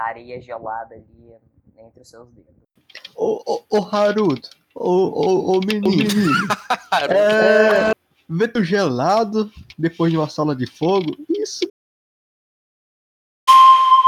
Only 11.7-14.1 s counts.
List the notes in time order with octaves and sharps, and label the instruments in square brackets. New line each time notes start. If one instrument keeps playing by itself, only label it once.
[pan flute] C6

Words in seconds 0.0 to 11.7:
areia gelada ali entre os seus dedos. Ô, ô, ô Haruto, ô, ô, ô menino, é, vento gelado depois de uma sala de fogo, isso